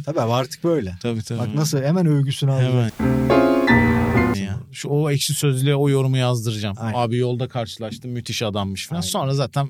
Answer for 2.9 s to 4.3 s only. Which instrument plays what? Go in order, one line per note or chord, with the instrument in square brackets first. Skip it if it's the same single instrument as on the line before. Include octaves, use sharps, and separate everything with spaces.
[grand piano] D2 C3
C4 C#4 E4 F4 G#4 C#5
F1 A#1 D#2 A#5 A6 B6
D1 B3 F4 C7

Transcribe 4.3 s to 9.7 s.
ya. Şu o ekşi sözlüğe o yorumu yazdıracağım. Aynen. Abi yolda karşılaştım müthiş adammış falan. Aynen. Sonra zaten